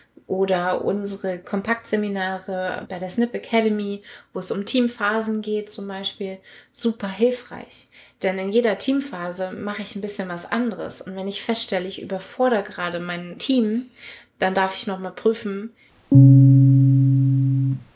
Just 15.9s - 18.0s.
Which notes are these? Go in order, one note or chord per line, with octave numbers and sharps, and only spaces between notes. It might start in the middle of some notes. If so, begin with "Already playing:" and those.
C3 C#4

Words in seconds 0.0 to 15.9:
oder unsere Kompaktseminare bei der Snip Academy, wo es um Teamphasen geht zum Beispiel, super hilfreich. Denn in jeder Teamphase mache ich ein bisschen was anderes. Und wenn ich feststelle, ich überfordere gerade mein Team, dann darf ich nochmal prüfen,